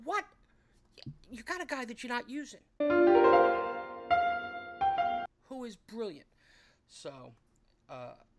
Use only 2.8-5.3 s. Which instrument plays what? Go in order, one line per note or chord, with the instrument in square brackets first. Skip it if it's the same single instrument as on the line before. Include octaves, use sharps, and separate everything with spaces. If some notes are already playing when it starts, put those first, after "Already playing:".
Already playing: [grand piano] D4
F4
G4
A#4
C5
F5
F5
G5
F5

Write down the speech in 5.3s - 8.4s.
who is brilliant. So, uh,